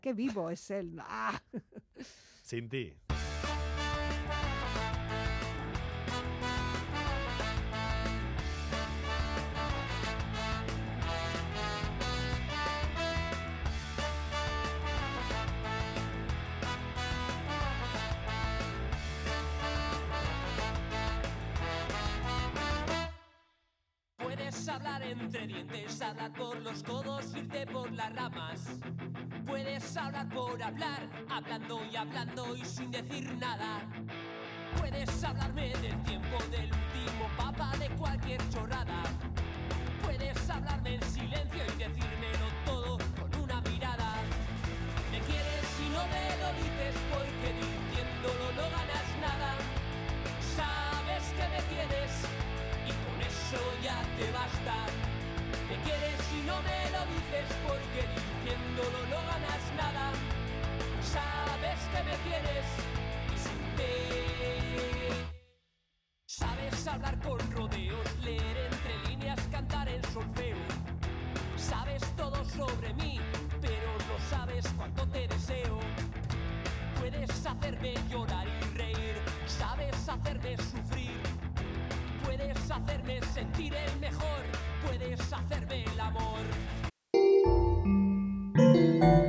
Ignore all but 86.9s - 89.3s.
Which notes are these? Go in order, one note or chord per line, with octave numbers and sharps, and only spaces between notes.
F4 G4 A#4
A1 F2 A5
G3
D3 D#3 F#3 A#3 B4 C5
D#3 E4 F4
G1 D3 E3 D5 F#5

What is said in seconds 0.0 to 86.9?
¡Qué vivo es él! ¡Ah! Sin ti. Entre dientes, hablar por los codos, irte por las ramas. Puedes hablar por hablar, hablando y hablando y sin decir nada. Puedes hablarme del tiempo del último papa de cualquier chorrada. Puedes hablarme en silencio y decírmelo todo con una mirada. Me quieres y no me lo dices porque diciéndolo no ganas nada. Eso ya te basta. Me quieres y no me lo dices porque diciéndolo no ganas nada. Sabes que me tienes y sin ti. Sabes hablar con rodeos, leer entre líneas, cantar en solfeo. Sabes todo sobre mí, pero no sabes cuánto te deseo. Puedes hacerme llorar y reír, sabes hacerme sufrir. Puedes hacerme sentir el mejor, puedes hacerme el amor.